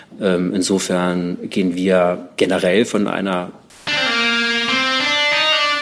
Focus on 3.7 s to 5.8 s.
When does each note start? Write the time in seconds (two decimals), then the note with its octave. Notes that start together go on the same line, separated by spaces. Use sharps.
3.88 D4
3.97 C4
4.06 A#3
4.69 C4
5.00 D4
5.32 D#4
5.52 D4